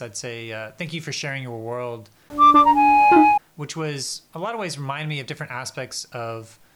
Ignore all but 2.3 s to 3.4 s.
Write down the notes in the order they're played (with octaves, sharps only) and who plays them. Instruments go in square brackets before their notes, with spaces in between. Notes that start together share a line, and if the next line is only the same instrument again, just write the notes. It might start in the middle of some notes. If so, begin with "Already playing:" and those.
Already playing: [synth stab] D4
[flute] D6
[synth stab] D4 [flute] D6
[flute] A#5
G#5
[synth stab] F4
D#4